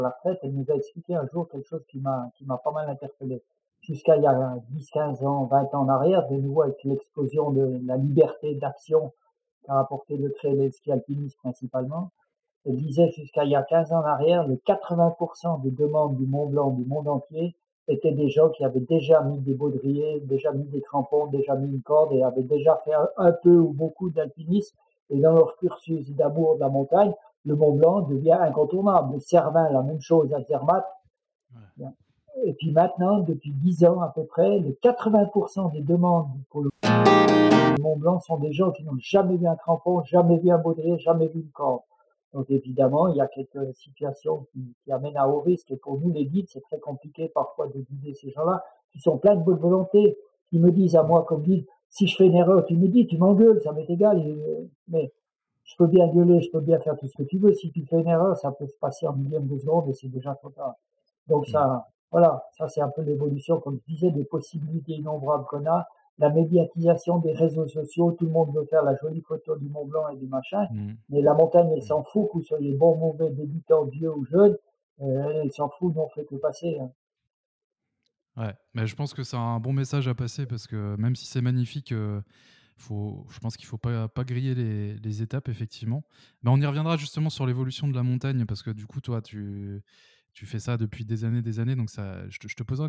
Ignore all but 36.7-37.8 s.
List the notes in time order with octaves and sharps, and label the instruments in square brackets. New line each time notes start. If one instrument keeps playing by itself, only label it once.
[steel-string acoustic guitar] A#2 F3 G#3
D#4 G4
D#4 G4
F2 C3 D#3 A#3 D#4 G4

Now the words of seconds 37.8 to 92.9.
Mont Blanc sont des gens qui n'ont jamais vu un crampon, jamais vu un baudrier, jamais vu une corde. Donc évidemment, il y a quelques situations qui, amènent à haut risque. Et pour nous, les guides, c'est très compliqué parfois de guider ces gens-là qui sont pleins de bonne volonté, qui me disent à moi comme guide, si je fais une erreur, tu me dis, tu m'engueules, ça m'est égal. mais je peux bien gueuler, je peux bien faire tout ce que tu veux. Si tu fais une erreur, ça peut se passer en millième de seconde et c'est déjà trop tard. Donc ça, voilà, ça c'est un peu l'évolution, comme je disais, des possibilités innombrables qu'on a la médiatisation des réseaux sociaux, tout le monde veut faire la jolie photo du Mont Blanc et du machin, mm. mais la montagne, elle s'en fout, que vous soyez bon, mauvais, débutant, vieux ou jeune, euh, elle s'en fout, non fait que passer. Hein. Ouais, mais je pense que c'est un bon message à passer parce que même si c'est magnifique, euh, faut, je pense qu'il faut pas, pas griller les, les étapes, effectivement. Mais on y reviendra justement sur l'évolution de la montagne parce que du coup, toi, tu tu fais ça depuis des années, des années, donc ça, je, te, je te poserai